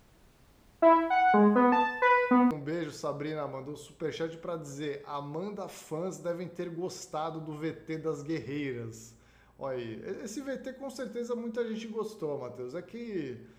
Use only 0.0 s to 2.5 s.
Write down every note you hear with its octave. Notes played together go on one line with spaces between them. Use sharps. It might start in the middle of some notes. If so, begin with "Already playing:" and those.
E4
F#5
G#3
B3
A5
B4
B3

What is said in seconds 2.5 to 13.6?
um beijo, Sabrina, mandou um superchat para dizer: Amanda fãs devem ter gostado do VT das guerreiras. Olha aí, esse VT com certeza muita gente gostou, Matheus. É que,